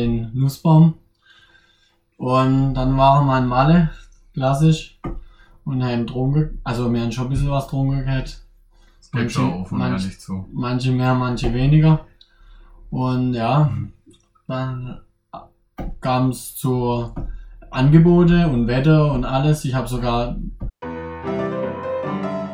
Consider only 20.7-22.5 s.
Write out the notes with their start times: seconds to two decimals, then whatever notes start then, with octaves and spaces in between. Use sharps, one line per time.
20.82 E2 B4
21.22 C3 E3 G3 E5
21.39 D5
21.52 C5
21.62 F#1 B4
21.83 C5
22.03 F#2 D3 G3 D5
22.23 E5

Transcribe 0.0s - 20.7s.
in Nussbaum. Und dann waren wir in Malle, klassisch und haben Drogen, also wir haben schon ein bisschen was Drogen gehabt. Das manche, auch manch, zu. manche mehr, manche weniger. Und ja, mhm. dann kam es zu Angebote und Wetter und alles. Ich habe sogar